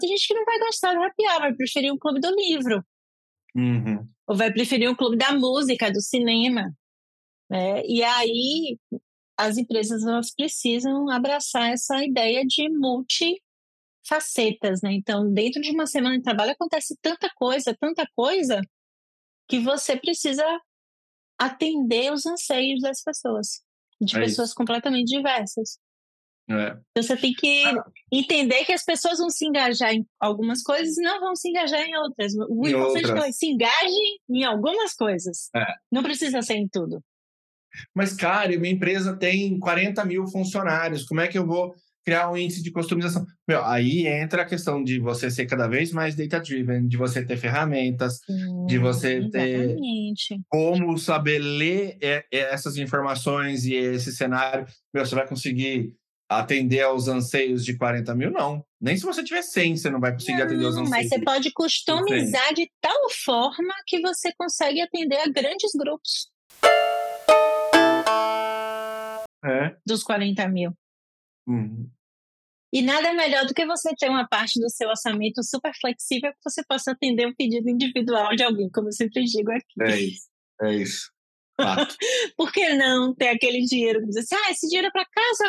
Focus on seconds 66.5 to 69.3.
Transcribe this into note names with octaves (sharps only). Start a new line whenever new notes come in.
A4 D5 E5 F5
A4 D#5
C3 E4 A4
A3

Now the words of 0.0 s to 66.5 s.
Tem gente que não vai gostar do happy hour, vai preferir um clube do livro. Uhum. Ou vai preferir um clube da música, do cinema. Né? E aí, as empresas elas precisam abraçar essa ideia de multifacetas, né? Então, dentro de uma semana de trabalho acontece tanta coisa, tanta coisa, que você precisa atender os anseios das pessoas, de é pessoas isso. completamente diversas. É. Então você tem que ah. entender que as pessoas vão se engajar em algumas coisas e não vão se engajar em outras. O importante é que se engajem em algumas coisas. É. Não precisa ser em tudo. Mas, cara, minha empresa tem 40 mil funcionários. Como é que eu vou criar um índice de customização. Meu, aí entra a questão de você ser cada vez mais data-driven, de você ter ferramentas, Sim, de você ter como saber ler essas informações e esse cenário. Meu, você vai conseguir atender aos anseios de 40 mil? Não. Nem se você tiver 100, você não vai conseguir não, atender aos anseios. Mas você pode customizar de tal forma que você consegue atender a grandes grupos